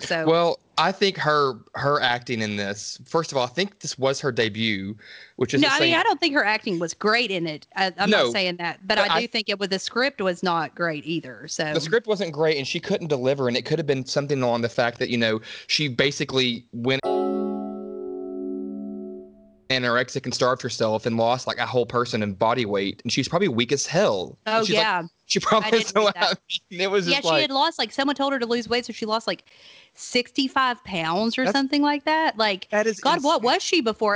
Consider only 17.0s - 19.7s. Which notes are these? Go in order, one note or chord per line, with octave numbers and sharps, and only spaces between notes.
G#3 C#4 F#4 E5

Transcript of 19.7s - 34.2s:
anorexic and starved herself and lost like a whole person in body weight, and she's probably weak as hell. Oh yeah. Like, she probably so it was yeah. she like, had lost like someone told her to lose weight, so she lost like 65 pounds or something like that. Like, that is God, insane. what was she before?